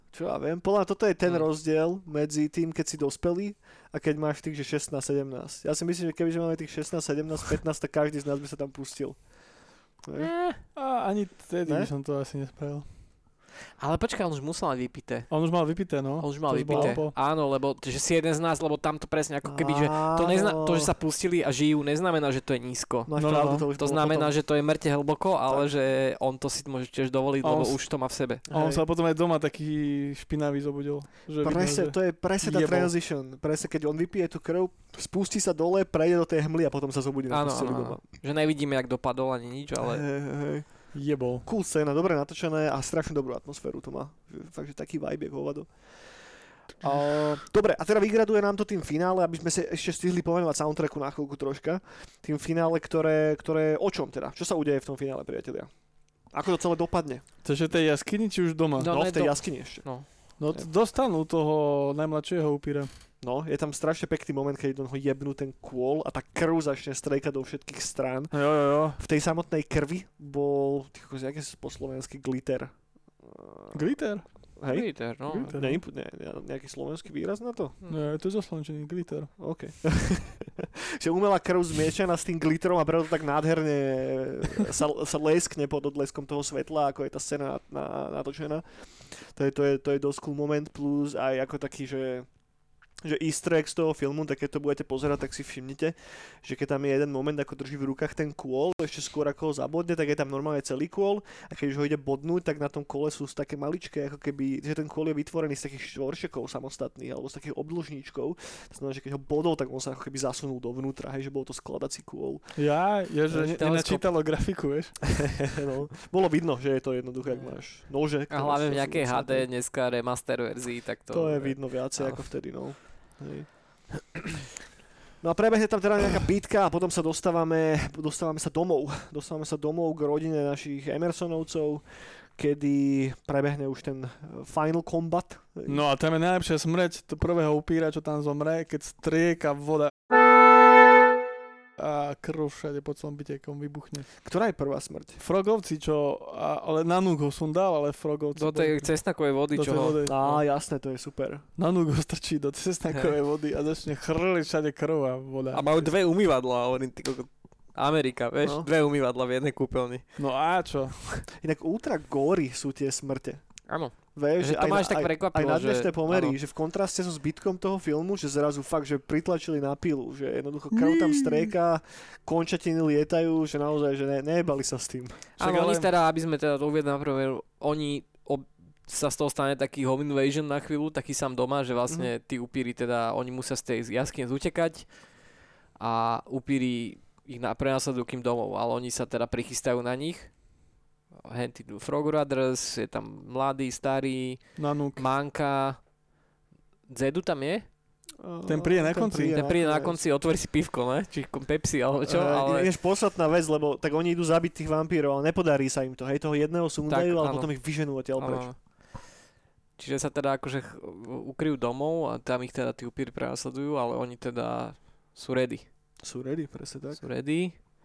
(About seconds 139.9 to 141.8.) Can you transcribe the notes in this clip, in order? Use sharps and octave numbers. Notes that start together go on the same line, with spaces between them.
B3 A4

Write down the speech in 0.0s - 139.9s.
Čo ja viem. Podľa toto je ten hmm. rozdiel medzi tým, keď si dospelý a keď máš tých, že 16-17. Ja si myslím, že keby máme tých 16, 17, 15, tak každý z nás by sa tam pustil. Nie? A ani vtedy by som to asi nespravil. Ale počkaj, on už musel mať vypité. On už mal vypité, no. On už mal to vypité. Áno, lebo že si jeden z nás, lebo tam to presne ako keby, že to, nezna, to, že sa pustili a žijú, neznamená, že to je nízko. No, no, no. To, to znamená, potom. že to je mŕte hlboko, ale tak. že on to si môže tiež dovoliť, lebo už to má v sebe. A on sa potom aj doma taký špinavý zobudil. Že presne, vidno, to je presne tá transition. Presne, keď on vypije tú krv, spustí sa dole, prejde do tej hmly a potom sa zobudí na doma. Že nevidíme, jak dopadol ani nič, ale... Hey, hey jebol. Cool scéna, dobre natočené a strašne dobrú atmosféru to má. Takže taký vibe je hovado. Uh, dobre, a teda vygraduje nám to tým finále, aby sme sa ešte stihli pomenovať soundtracku na chvíľku troška. Tým finále, ktoré, ktoré o čom teda? Čo sa udeje v tom finále, priatelia? Ako to celé dopadne? Takže tej jaskyni či už doma? No, no v tej do... jaskyni ešte. No. No dostanú toho najmladšieho upíra. No, je tam strašne pekný moment, keď ho jebnú ten kôl a tá krv začne strejkať do všetkých strán. Jo, jo, jo. V tej samotnej krvi bol, tyko, jaký po slovensky, glitter. Glitter? Hej? Glitter, no. Glitter, ne, ne, ne, nejaký slovenský výraz na to? Nie, to je zaslančený glitter. OK. že umelá krv zmiešaná s tým glitterom a preto tak nádherne sa, sa leskne pod odleskom toho svetla, ako je tá scéna natočená. To je, to, je, to je dosť cool moment, plus aj ako taký, že že easter egg z toho filmu, tak keď to budete pozerať, tak si všimnite, že keď tam je jeden moment, ako drží v rukách ten kôl, ešte skôr ako ho zabodne, tak je tam normálne celý kôl a keď už ho ide bodnúť, tak na tom kole sú také maličké, ako keby, že ten kôl je vytvorený z takých štvoršekov samostatných alebo z takých obdĺžníčkov. To znamená, že keď ho bodol, tak on sa ako keby zasunul dovnútra, hej, že bol to skladací kôl. Ja, ja že nenačítalo grafiku, vieš. no, bolo vidno, že je to jednoduché, ak máš nože. A hlavne v nejakej HD dneska remaster verzii, tak to... To je vidno viacej ako vtedy, no. No a prebehne tam teda nejaká bitka a potom sa dostávame, dostávame sa domov. Dostávame sa domov k rodine našich Emersonovcov, kedy prebehne už ten final combat. No a tam je najlepšia smrť to prvého upíra, čo tam zomre, keď strieka voda